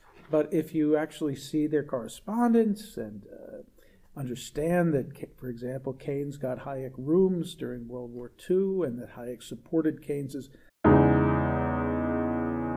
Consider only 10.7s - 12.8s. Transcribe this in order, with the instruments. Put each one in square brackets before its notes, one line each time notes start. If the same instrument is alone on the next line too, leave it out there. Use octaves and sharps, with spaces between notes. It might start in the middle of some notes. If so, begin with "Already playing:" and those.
[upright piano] E2 C#3 G#3 D#4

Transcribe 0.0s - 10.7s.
But if you actually see their correspondence and uh, understand that, for example, Keynes got Hayek rooms during World War II and that Hayek supported Keynes's